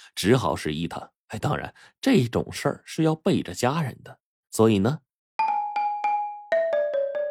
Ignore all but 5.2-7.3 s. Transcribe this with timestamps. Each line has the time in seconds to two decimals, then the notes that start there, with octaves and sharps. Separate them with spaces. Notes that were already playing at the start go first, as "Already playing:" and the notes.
5.39 A5
5.48 G#5
5.76 G#5
6.04 G#5
6.52 E5
6.73 D5
6.94 C#5
7.15 D5